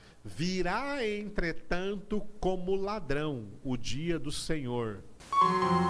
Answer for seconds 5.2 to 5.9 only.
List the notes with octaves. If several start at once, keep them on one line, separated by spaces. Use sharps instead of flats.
C#6
F#3 C6
F2 C6